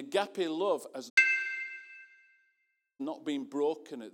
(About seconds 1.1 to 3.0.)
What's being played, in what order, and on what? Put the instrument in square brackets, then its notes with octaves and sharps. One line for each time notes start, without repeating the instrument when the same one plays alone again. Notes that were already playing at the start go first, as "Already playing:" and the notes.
[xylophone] G6 C7 E7